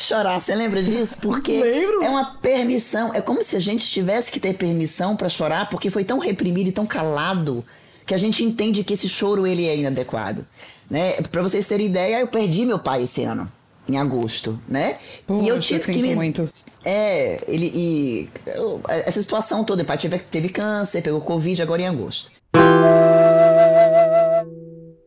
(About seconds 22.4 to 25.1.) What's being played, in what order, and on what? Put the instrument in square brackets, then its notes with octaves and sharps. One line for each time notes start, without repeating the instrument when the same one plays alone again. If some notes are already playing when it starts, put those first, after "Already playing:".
[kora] E3 F4 G4
[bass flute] E5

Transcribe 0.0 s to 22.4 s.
chorar. Você lembra disso? Porque Lembro. é uma permissão. É como se a gente tivesse que ter permissão para chorar, porque foi tão reprimido e tão calado que a gente entende que esse choro ele é inadequado, né? Para vocês terem ideia, eu perdi meu pai esse ano. em agosto, né? Poxa, e eu tive sinto que me... muito. É, ele e essa situação toda, o pai teve, teve câncer, pegou covid agora em agosto.